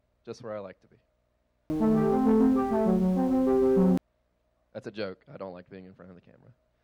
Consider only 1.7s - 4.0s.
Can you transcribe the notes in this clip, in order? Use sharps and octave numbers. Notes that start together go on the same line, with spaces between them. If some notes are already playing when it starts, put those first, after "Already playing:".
Already playing: D#3
A3
G4
C4
A3
C4
G4
A3
F#3
F#3
C4
C4
G4
C4
F#3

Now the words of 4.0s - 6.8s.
That's a joke. I don't like being in front of the camera.